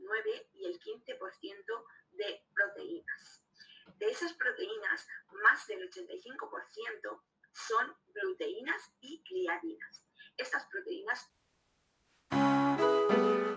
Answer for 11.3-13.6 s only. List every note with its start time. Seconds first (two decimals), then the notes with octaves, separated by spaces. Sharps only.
12.32 C#2 C#4
12.78 E4 G#4 B4
13.09 G3 A3 B3